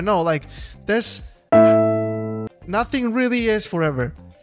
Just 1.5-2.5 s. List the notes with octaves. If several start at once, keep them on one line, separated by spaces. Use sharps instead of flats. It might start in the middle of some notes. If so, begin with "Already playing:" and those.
A2 A3 E5